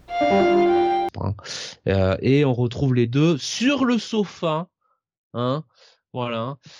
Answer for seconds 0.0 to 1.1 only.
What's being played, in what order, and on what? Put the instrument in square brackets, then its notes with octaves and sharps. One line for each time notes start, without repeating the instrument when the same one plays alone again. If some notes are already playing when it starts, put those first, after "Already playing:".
[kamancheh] F5
[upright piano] D4
G3
F4
[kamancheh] G5